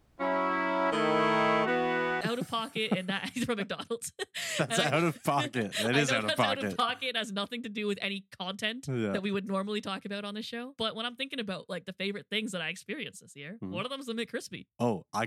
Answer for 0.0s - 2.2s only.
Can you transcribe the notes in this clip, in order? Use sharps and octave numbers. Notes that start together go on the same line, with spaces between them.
F#3 C#4 E4
D#3 A3 E4
E3 B3 F#4